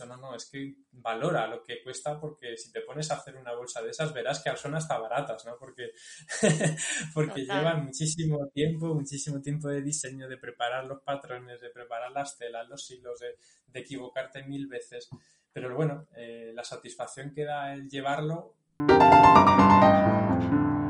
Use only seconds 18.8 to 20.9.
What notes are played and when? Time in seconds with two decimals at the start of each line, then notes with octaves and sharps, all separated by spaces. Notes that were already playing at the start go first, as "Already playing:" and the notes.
Already playing: D3
18.89 F2 G4 A#4
19.00 F5 A5
19.12 D3 F5 A5
19.23 A5 C6
19.35 G1 A#5 D6
19.47 A#5 D6
19.58 G2 A5 C6
19.70 A5 C6
19.82 A1 D#5 G5
20.05 A2
20.29 F2
20.52 D3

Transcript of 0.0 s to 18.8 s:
No, no, es que valora lo que cuesta porque si te pones a hacer una bolsa de esas verás que son hasta baratas, ¿no? Porque, porque llevan muchísimo tiempo, muchísimo tiempo de diseño, de preparar los patrones, de preparar las telas, los hilos, de, de equivocarte mil veces. Pero bueno, eh, la satisfacción que da el llevarlo,